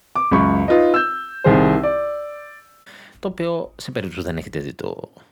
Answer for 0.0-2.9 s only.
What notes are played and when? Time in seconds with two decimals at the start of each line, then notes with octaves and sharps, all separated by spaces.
0.15 D6
0.31 C#2 F#2 B5 C#6
0.68 D#4 F4 B4 D#5
0.94 E6 G6
1.44 C2 D#3 G#4 C5
1.84 D5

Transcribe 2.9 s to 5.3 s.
το οποίο σε περίπτωση που δεν έχετε δει το,